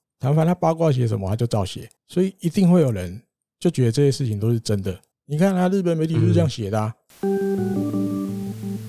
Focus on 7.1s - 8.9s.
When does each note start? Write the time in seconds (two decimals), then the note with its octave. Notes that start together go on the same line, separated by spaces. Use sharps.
7.23 G3 G4
7.41 G3
7.58 A2 F#4
7.76 A2 D4
7.93 G3 D4
8.11 G3
8.29 A2
8.46 A2
8.63 G3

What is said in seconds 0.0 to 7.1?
谈反正他八卦写什么他就照写，所以一定会有人就觉得这些事情都是真的。你看他日本媒体是这样写的啊，